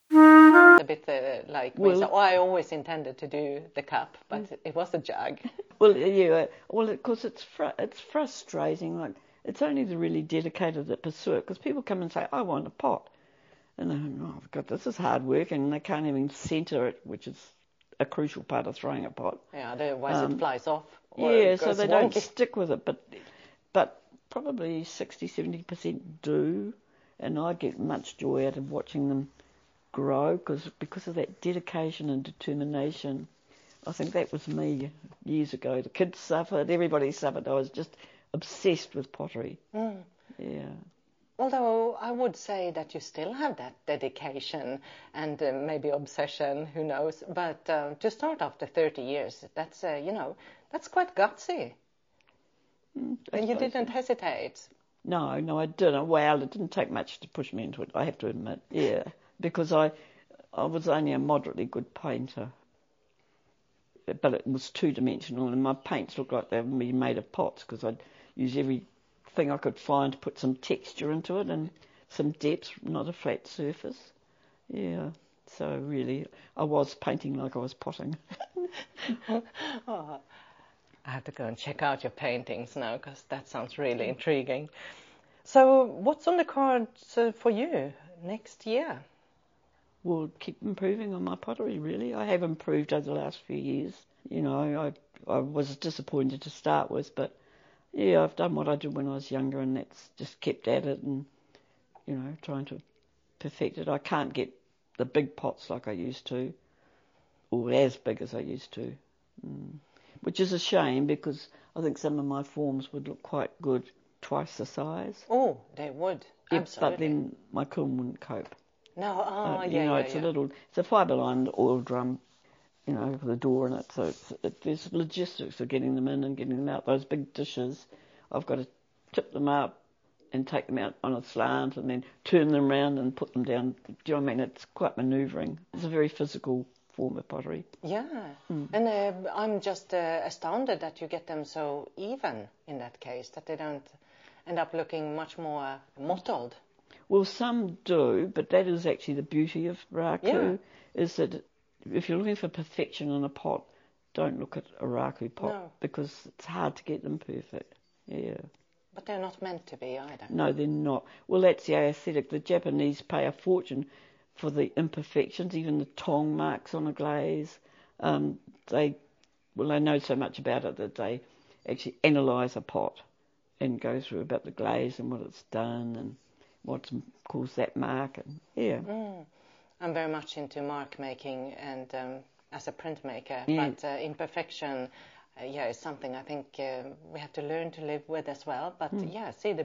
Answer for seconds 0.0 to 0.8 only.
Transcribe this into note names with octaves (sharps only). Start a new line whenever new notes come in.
D#4
F4